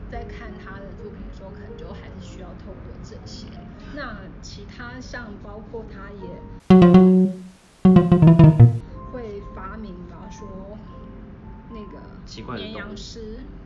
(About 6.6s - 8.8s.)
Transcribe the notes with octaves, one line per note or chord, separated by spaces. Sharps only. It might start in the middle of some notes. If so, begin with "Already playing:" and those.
F#3
F3
F#3
F#3
F3
F3
D#3
E3
E3
D#3
A#2